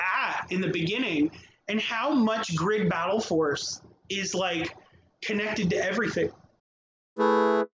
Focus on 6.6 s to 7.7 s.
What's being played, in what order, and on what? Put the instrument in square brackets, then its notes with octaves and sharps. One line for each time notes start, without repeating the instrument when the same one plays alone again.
[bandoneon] A3 [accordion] E4 G#4 B4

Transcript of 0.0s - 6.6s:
at in the beginning and how much Grid Battle Force is like connected to everything.